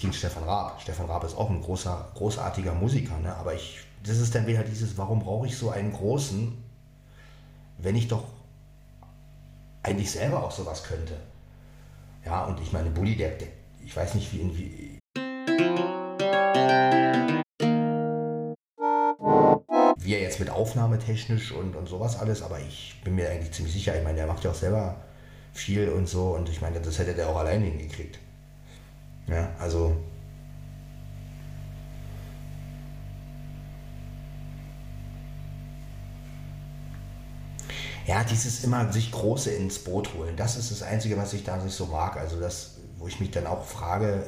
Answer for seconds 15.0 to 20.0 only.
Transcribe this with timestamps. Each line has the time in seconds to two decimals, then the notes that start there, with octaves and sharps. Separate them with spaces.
15.16 C4
15.47 E4
15.58 F3
15.76 F#3
16.19 G3
16.33 C#5
16.54 C3
16.69 G5
16.91 E4
17.14 B3
17.28 D#3
17.60 D#3 A#3
18.80 D4 A#4
19.21 F2 B2 D3 D#3 G#3 D4
19.71 B3 C4 D#4 F4 E5 G#5